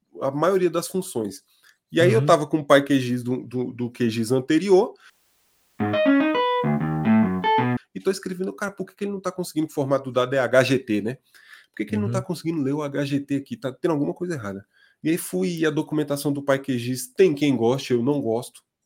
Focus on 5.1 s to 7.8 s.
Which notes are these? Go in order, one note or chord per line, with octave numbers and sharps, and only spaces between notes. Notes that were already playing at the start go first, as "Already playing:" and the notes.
G#2
D#5
C#4
D#4
B4
D2
D#2
A2
F#2
A4
B2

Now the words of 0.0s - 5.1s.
a maioria das funções. E aí uhum. eu estava com o PyQGIS do, do, do QGIS anterior